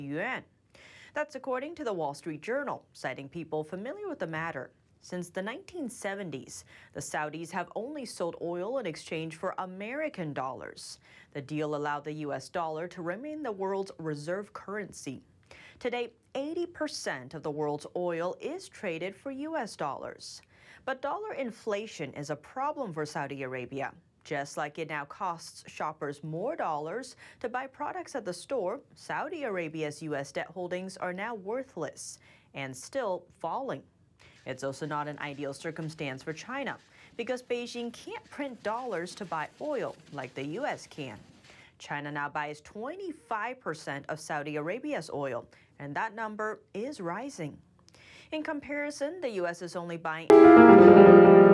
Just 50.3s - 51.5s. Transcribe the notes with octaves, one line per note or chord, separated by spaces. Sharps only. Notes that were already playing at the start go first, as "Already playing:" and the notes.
Already playing: E4 G4 G#4
F4
A#3
G3
F3
G#3
G3
F3
G3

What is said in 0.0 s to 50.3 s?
yuan. That's according to the Wall Street Journal, citing people familiar with the matter. Since the 1970s, the Saudis have only sold oil in exchange for American dollars. The deal allowed the U.S. dollar to remain the world's reserve currency. Today, 80% of the world's oil is traded for U.S. dollars. But dollar inflation is a problem for Saudi Arabia. Just like it now costs shoppers more dollars to buy products at the store, Saudi Arabia's U.S. debt holdings are now worthless and still falling. It's also not an ideal circumstance for China because Beijing can't print dollars to buy oil like the U.S. can. China now buys 25% of Saudi Arabia's oil, and that number is rising. In comparison, the U.S. is only buying